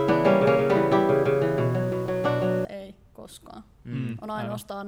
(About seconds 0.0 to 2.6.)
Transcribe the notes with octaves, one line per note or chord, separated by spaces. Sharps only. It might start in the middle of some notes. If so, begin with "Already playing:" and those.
Already playing: C#3 E4
E3 B3 D4
G3 A#3 C#4
C#3
A#3 C#4
C#3
G3 B3
E3
G3 E4 G4
C#3
C#3
E3
B2
F#3
B2
F#3
B2 D4 F#4
F#3